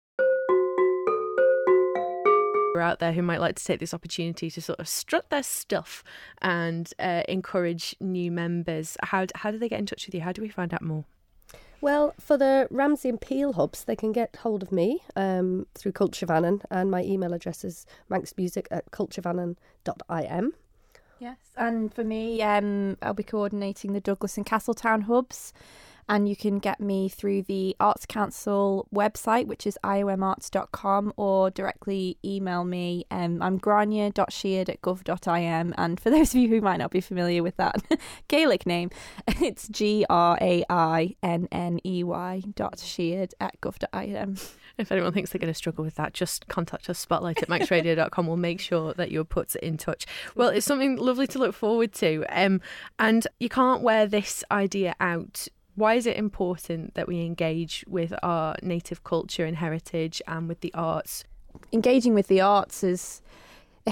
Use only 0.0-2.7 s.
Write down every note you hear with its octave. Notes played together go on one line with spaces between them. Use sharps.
C5
F#4
F#4
A4
C5
F#4
F5
G#4
G#4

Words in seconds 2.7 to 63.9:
are out there who might like to take this opportunity to sort of strut their stuff and uh, encourage new members, how how do they get in touch with you? How do we find out more? Well, for the Ramsey and Peel hubs, they can get hold of me um, through Culture Vannin, and my email address is manxmusic at culturevannin.im. Yes, and for me, um, I'll be coordinating the Douglas and Castletown hubs, and you can get me through the Arts Council website, which is iomarts.com, or directly email me. Um, I'm grainne.sheard at gov.im, and for those of you who might not be familiar with that Gaelic name, it's G R A I N N E Y dot sheard at gov.im. If anyone thinks they're going to struggle with that, just contact us, spotlight at manxradio.com. We'll make sure that you're put in touch. Well, it's something lovely to look forward to. Um, and you can't wear this idea out. Why is it important that we engage with our native culture and heritage and with the arts? engaging with the arts is it